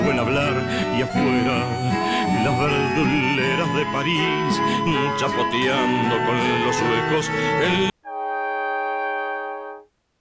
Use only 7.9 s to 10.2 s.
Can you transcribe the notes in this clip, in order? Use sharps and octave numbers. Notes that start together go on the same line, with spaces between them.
D#4 G#4 C#5 G5